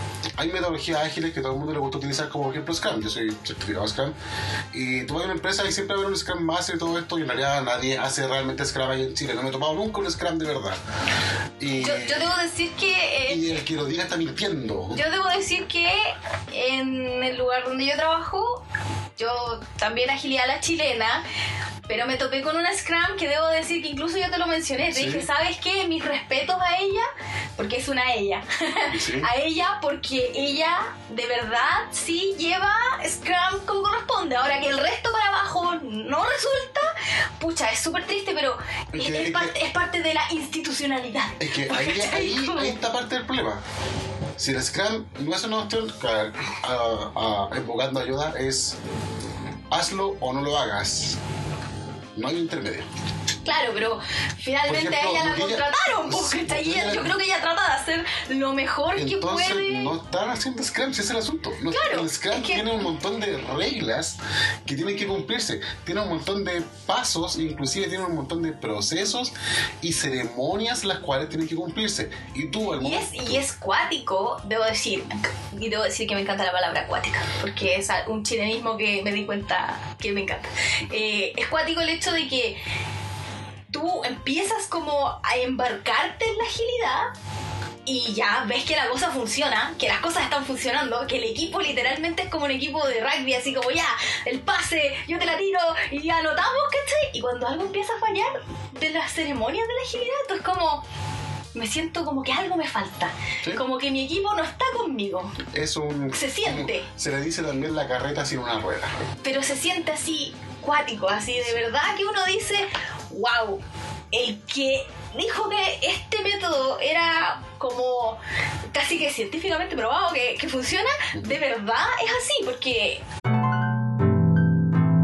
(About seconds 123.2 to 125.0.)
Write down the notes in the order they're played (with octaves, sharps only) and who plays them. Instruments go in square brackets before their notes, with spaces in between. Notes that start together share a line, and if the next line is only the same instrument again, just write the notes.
[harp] B2 F#3 A3 F#5
A5
C6
F#6
G6
G2 E3 A3 C4
G6
A2 E3 A3 C4